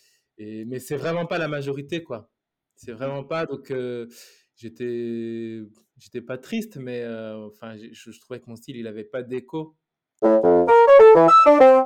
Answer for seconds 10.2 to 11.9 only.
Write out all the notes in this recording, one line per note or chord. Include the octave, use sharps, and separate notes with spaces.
A2
F2
A#4
C#5
A4
E3
E6
D4
C4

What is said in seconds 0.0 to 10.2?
et mais c'est vraiment pas la majorité, quoi. C'est vraiment pas. Donc, j'étais j'étais pas triste mais euh, enfin je, trouvais que mon style il avait pas d'écho